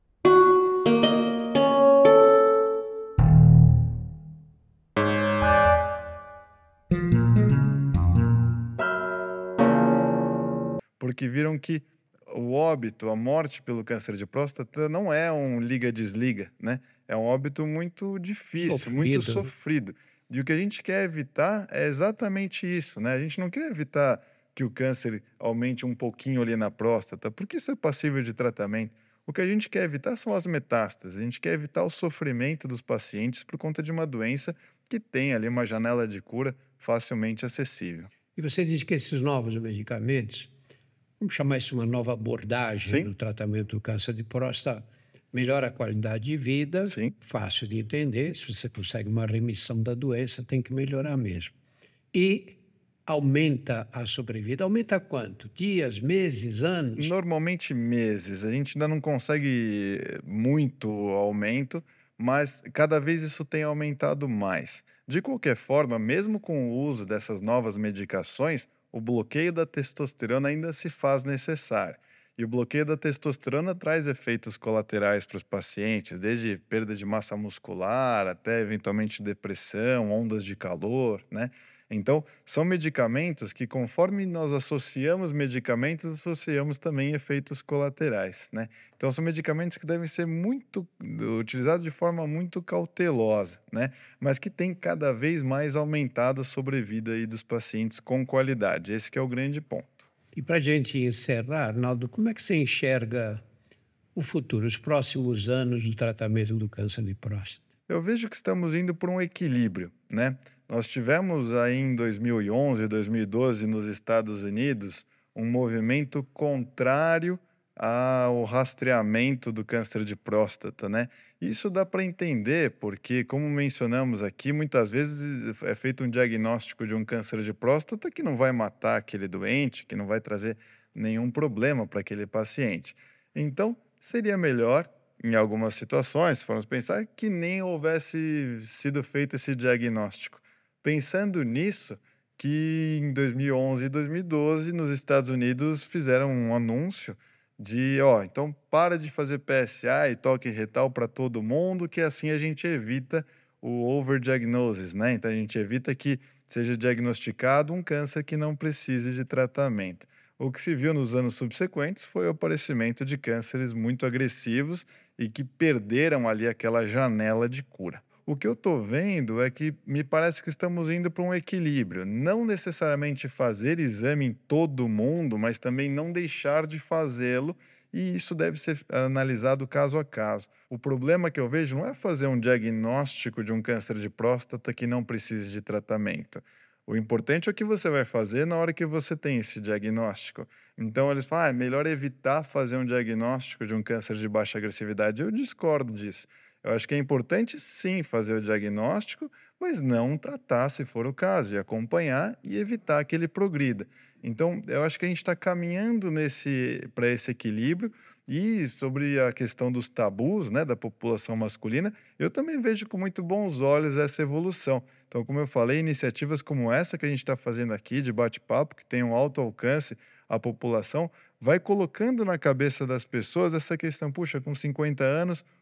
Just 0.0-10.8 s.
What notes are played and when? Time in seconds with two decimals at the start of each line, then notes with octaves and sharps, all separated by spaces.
0.25 F#4
0.86 A#3
1.03 D#5
1.55 C#4
2.05 A4
3.18 D#1
4.97 G#2 C#5
5.42 E2 D5 G#5 F#6 G6
6.91 F3
7.12 A#2
7.36 G#3
7.49 C#3
7.94 F2
8.15 A#2
8.78 F#2 E5 B5 F6 G6
9.58 E2 C#3 F3 A#3 C#4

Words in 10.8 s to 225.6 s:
porque viram que o óbito, a morte pelo câncer de próstata não é um liga-desliga, né? É um óbito muito difícil, sofrido. muito sofrido. E o que a gente quer evitar é exatamente isso, né? A gente não quer evitar que o câncer aumente um pouquinho ali na próstata, porque isso é passível de tratamento. O que a gente quer evitar são as metástases, a gente quer evitar o sofrimento dos pacientes por conta de uma doença que tem ali uma janela de cura facilmente acessível. E você diz que esses novos medicamentos, vamos chamar isso uma nova abordagem Sim. no tratamento do câncer de próstata, melhora a qualidade de vida, Sim. fácil de entender, se você consegue uma remissão da doença, tem que melhorar mesmo. E aumenta a sobrevida? Aumenta quanto? Dias, meses, anos? Normalmente meses. A gente ainda não consegue muito aumento, mas cada vez isso tem aumentado mais. De qualquer forma, mesmo com o uso dessas novas medicações, o bloqueio da testosterona ainda se faz necessário. E o bloqueio da testosterona traz efeitos colaterais para os pacientes, desde perda de massa muscular até eventualmente depressão, ondas de calor, né? Então, são medicamentos que, conforme nós associamos medicamentos, associamos também efeitos colaterais, né? Então, são medicamentos que devem ser muito utilizados de forma muito cautelosa, né? Mas que têm cada vez mais aumentado a sobrevida aí dos pacientes com qualidade. Esse é o grande ponto. E para a gente encerrar, Arnaldo, como é que você enxerga o futuro, os próximos anos do tratamento do câncer de próstata? Eu vejo que estamos indo por um equilíbrio, né? Nós tivemos aí em 2011, 2012 nos Estados Unidos um movimento contrário ao rastreamento do câncer de próstata, né? Isso dá para entender porque, como mencionamos aqui, muitas vezes é feito um diagnóstico de um câncer de próstata que não vai matar aquele doente, que não vai trazer nenhum problema para aquele paciente. Então, seria melhor em algumas situações, se formos pensar, que nem houvesse sido feito esse diagnóstico pensando nisso, que em 2011 e 2012 nos Estados Unidos fizeram um anúncio de, ó, então para de fazer PSA e toque retal para todo mundo, que assim a gente evita o overdiagnosis, né? Então a gente evita que seja diagnosticado um câncer que não precise de tratamento. O que se viu nos anos subsequentes foi o aparecimento de cânceres muito agressivos e que perderam ali aquela janela de cura. O que eu estou vendo é que me parece que estamos indo para um equilíbrio. Não necessariamente fazer exame em todo mundo, mas também não deixar de fazê-lo e isso deve ser analisado caso a caso. O problema que eu vejo não é fazer um diagnóstico de um câncer de próstata que não precise de tratamento. O importante é o que você vai fazer na hora que você tem esse diagnóstico. Então eles falam, ah, é melhor evitar fazer um diagnóstico de um câncer de baixa agressividade. Eu discordo disso. Eu acho que é importante sim fazer o diagnóstico, mas não tratar se for o caso, e acompanhar e evitar que ele progrida. Então, eu acho que a gente está caminhando para esse equilíbrio. E sobre a questão dos tabus né, da população masculina, eu também vejo com muito bons olhos essa evolução. Então, como eu falei, iniciativas como essa que a gente está fazendo aqui, de bate-papo, que tem um alto alcance à população, vai colocando na cabeça das pessoas essa questão: puxa, com 50 anos,